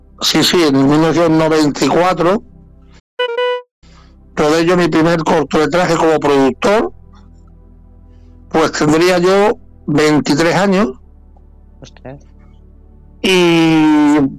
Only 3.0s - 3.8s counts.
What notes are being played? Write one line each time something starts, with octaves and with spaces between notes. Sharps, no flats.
B4
A#4
B4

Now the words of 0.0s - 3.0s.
sí, sí, en 1994,